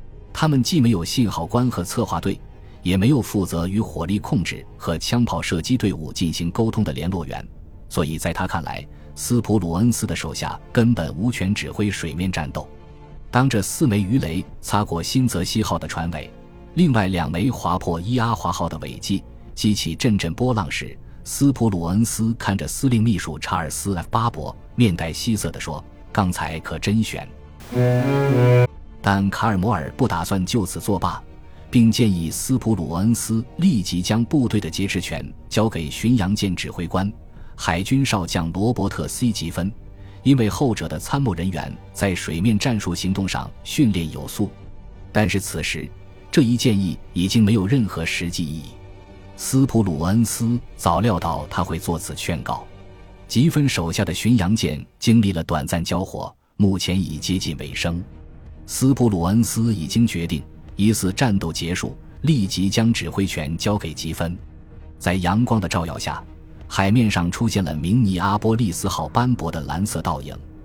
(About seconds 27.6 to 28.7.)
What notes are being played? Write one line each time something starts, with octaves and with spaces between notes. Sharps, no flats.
B2
C#3
B2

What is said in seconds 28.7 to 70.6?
但卡尔摩尔不打算就此作罢，并建议斯普鲁恩斯立即将部队的节制权交给巡洋舰指挥官。海军少将罗伯特 ·C· 吉芬，因为后者的参谋人员在水面战术行动上训练有素，但是此时这一建议已经没有任何实际意义。斯普鲁恩斯早料到他会作此劝告。吉芬手下的巡洋舰经历了短暂交火，目前已接近尾声。斯普鲁恩斯已经决定，一次战斗结束，立即将指挥权交给吉芬。在阳光的照耀下。海面上出现了明尼阿波利斯号斑驳的蓝色倒影，